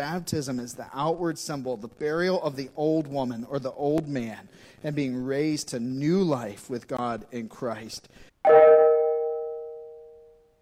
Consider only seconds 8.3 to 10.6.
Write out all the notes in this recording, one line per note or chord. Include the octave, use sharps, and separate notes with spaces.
A#4 D#5 G5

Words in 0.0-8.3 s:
Baptism is the outward symbol, the burial of the old woman or the old man, and being raised to new life with God in Christ,